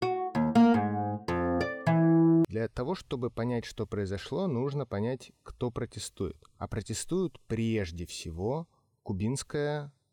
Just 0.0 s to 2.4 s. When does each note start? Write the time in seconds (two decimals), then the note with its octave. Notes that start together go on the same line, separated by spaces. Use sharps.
0.02 F#4
0.35 D#2
0.55 A#3
0.74 G#2
1.28 F2
1.61 D5
1.87 E3